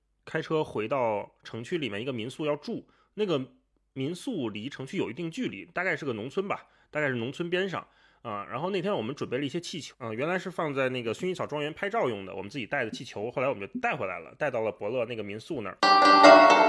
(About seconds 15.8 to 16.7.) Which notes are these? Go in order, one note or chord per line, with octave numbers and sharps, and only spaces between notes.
G4
D4 G4
F#4 E5 F5 A#5
A4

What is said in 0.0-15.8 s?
开车回到城区里面一个民宿要住，那个民宿离城区有一定距离，大概是个农村吧，大概是农村边上啊。然后那天我们准备了一些气球啊，原来是放在那个薰衣草庄园拍照用的，我们自己带的气球，后来我们就带回来了，带到了伯乐那个民宿那儿。